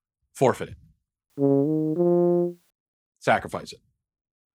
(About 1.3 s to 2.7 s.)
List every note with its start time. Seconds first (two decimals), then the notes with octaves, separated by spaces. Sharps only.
1.39 C#3
1.67 D#3
1.96 F3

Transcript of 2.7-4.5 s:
sacrifice it.